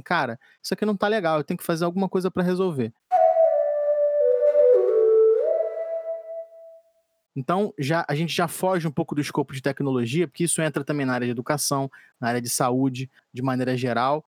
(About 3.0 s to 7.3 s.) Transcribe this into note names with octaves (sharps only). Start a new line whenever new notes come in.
F#5
E5
D5
B4
D5
D5
B4
F#4
A4
E5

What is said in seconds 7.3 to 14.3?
Então, já a gente já foge um pouco do escopo de tecnologia, porque isso entra também na área de educação, na área de saúde, de maneira geral.